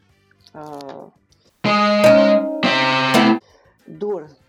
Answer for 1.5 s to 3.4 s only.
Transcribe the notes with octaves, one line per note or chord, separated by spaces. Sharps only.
G#3
C#4 D#4
C4 E5
A3 B3 E4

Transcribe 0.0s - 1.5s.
uh,